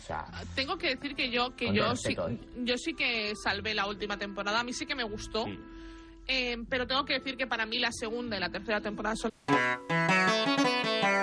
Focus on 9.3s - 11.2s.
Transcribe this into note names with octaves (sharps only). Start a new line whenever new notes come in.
C#3
B2
E3
F#3
A3
C#4
C#4
B3
A3
G3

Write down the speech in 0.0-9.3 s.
O sea, Tengo que decir que yo que yo sí, ¿eh? yo sí que salvé la última temporada. A mí sí que me gustó. Eh, pero tengo que decir que para mí la segunda y la tercera temporada son